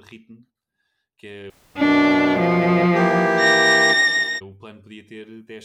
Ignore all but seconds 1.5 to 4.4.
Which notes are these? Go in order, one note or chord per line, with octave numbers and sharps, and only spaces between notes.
F#2 B2 D4
F3
E3 A#3 G4
A#6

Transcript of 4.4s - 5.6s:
o plano podia ter 10